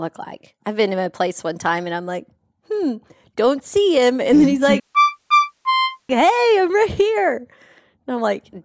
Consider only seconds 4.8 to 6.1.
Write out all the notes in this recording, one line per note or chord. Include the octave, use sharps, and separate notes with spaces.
D6
D6
C6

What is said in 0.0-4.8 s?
look like. I've been in a place one time and I'm like, hmm, don't see him. And then he's like,